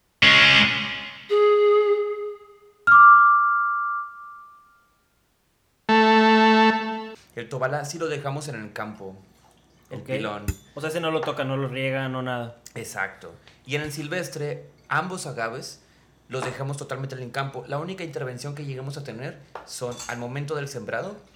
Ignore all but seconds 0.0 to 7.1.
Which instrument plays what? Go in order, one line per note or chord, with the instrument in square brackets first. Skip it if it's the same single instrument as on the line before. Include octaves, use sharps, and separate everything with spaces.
[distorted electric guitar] G#3 C#4
[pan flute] G#4
[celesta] D6 F6
[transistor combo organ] A3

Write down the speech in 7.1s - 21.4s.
El tobalá sí lo dejamos en el campo, el Ok. pilón. O sea, ese no lo toca, no lo riega, no nada. Exacto. Y en el silvestre, ambos agaves los dejamos totalmente en el campo. La única intervención que lleguemos a tener son al momento del sembrado.